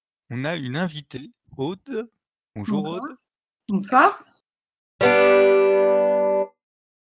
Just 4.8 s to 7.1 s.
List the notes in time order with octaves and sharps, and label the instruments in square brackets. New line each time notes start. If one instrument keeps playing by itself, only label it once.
[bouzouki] G3 B3 D4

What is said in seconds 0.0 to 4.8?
on a une invitée, Aude. Bonjour Bonsoir. Aude. Bonsoir.